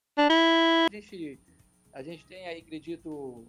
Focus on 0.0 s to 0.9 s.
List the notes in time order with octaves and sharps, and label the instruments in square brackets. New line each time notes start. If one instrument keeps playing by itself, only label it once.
[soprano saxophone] D4
E4